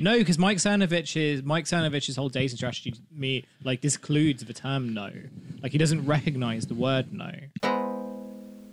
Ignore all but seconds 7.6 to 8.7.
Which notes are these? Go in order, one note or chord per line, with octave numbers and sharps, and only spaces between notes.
G#3 B3 E4 C5 A#5